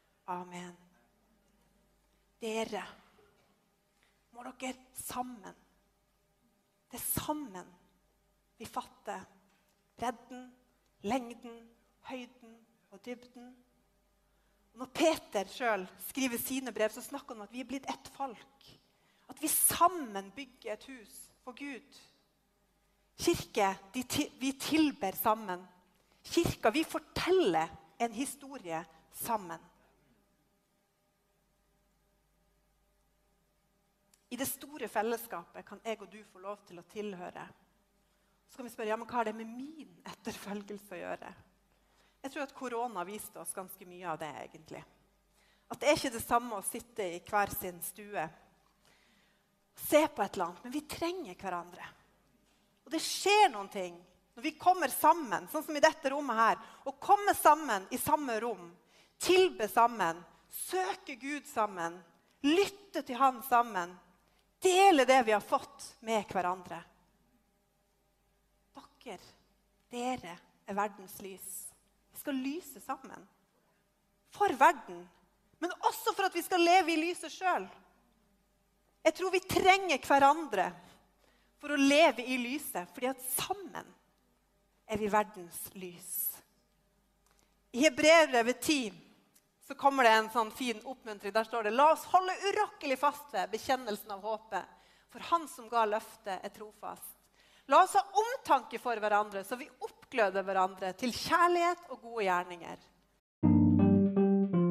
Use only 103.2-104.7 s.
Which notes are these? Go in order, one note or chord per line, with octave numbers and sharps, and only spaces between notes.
G2 D3 F3 A#3 D4 D#4
G3 G4
G3 G4
F3 F4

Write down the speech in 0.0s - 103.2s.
Amen. Dere må dere sammen. Det er sammen vi fatter bredden, lengden, høyden og dybden. Og når Peter sjøl skriver sine brev, så snakker han om at vi er blitt ett folk. At vi sammen bygger et hus for Gud. Kirke, de, vi tilber sammen. Kirka, vi forteller en historie sammen. I det store fellesskapet kan jeg og du få lov til å tilhøre. Så kan vi spørre ja, men hva har det med min etterfølgelse å gjøre. Jeg tror at korona viste oss ganske mye av det. egentlig. At det er ikke det samme å sitte i hver sin stue se på et eller annet. Men vi trenger hverandre. Og det skjer noen ting når vi kommer sammen, sånn som i dette rommet her. Å komme sammen i samme rom, tilbe sammen, søke Gud sammen, lytte til Han sammen. Dele det vi har fått, med hverandre. Dere, dere er verdens lys. Vi skal lyse sammen. For verden, men også for at vi skal leve i lyset sjøl. Jeg tror vi trenger hverandre for å leve i lyset, fordi at sammen er vi verdens lys. I Hebrevet 10 så kommer det en sånn fin oppmuntring. Der står det La oss holde urokkelig fast ved bekjennelsen av håpet, for Han som ga løftet, er trofast. La oss ha omtanke for hverandre, så vi oppgløder hverandre til kjærlighet og gode gjerninger.